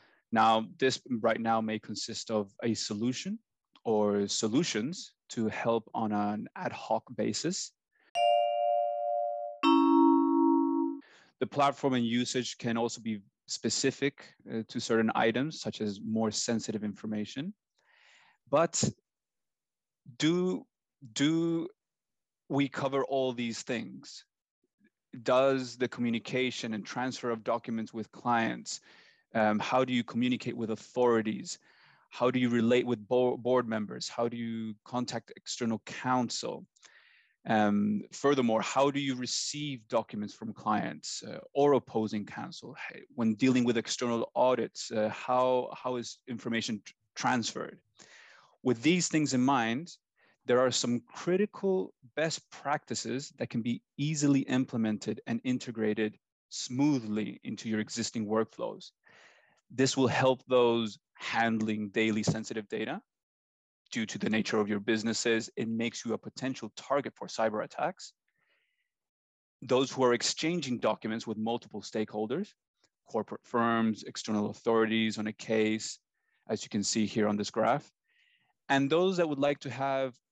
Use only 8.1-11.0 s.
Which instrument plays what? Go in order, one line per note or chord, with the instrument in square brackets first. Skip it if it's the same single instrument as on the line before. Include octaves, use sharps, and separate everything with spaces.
[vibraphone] D5 F5
C#4 E4 A#5